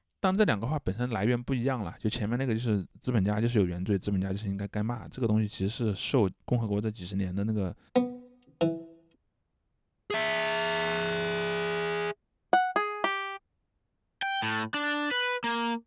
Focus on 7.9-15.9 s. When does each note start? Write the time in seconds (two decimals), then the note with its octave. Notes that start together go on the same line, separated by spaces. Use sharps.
7.96 B3
8.61 E3
10.10 G#4 E5
12.53 F#5
12.76 G#4
13.04 G4
14.22 G5
14.42 A2
14.74 D4
15.11 B4
15.44 A#3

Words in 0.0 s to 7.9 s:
当然，这两个话本身来源不一样了。就前面那个就是资本家就是有原罪，资本家就是应该该骂。这个东西其实是受共和国这几十年的那个